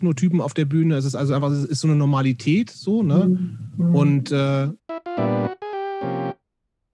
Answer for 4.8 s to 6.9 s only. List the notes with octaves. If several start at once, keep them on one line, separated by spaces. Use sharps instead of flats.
E4
F4
A#2 G3 B3 D4 E4
F#4
G#4
G4
C3 F3 A#3 C#4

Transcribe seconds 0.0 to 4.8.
nur Typen auf der Bühne. Es ist also einfach, es ist so eine Normalität so, ne? Mhm. Und, äh,